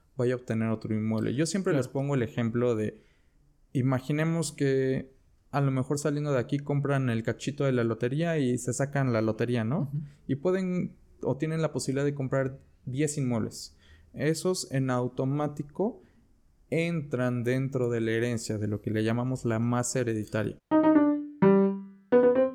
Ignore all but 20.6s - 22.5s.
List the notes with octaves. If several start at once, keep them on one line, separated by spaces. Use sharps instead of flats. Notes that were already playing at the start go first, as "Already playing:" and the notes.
D#4
D#4
D4
G3
B3
B3
C4